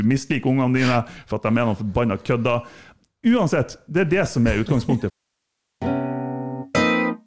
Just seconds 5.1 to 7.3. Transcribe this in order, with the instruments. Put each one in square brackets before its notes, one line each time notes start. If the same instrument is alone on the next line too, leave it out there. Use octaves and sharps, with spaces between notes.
[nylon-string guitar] C3 B3 C#4
[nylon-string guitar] F3 A#3 D#4 [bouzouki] C4 B4 D#5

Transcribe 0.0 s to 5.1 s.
misliker ungene dine for at de er noen forbanna kødder. Uansett, det er det som er utgangspunktet